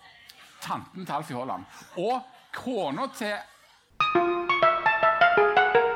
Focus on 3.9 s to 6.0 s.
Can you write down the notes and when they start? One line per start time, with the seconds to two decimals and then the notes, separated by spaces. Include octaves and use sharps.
4.00 D#6
4.15 F4
4.50 C#6
4.63 E5
4.86 A5
5.03 E5
5.21 F5
5.37 G#4
5.57 F#5
5.75 A#4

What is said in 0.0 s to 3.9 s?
tanten til Alfie Haaland. Og kona til